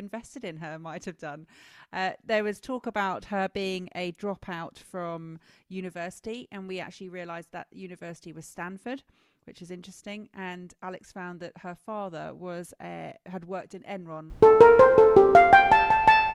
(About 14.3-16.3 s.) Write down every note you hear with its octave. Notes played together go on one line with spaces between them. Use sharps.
A4
A#4
C5
A4
G4
F5
G5
A5
A5
A5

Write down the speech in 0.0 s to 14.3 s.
invested in her might have done. Uh, there was talk about her being a dropout from university, and we actually realised that university was Stanford which is interesting. And Alex found that her father was uh, had worked in Enron,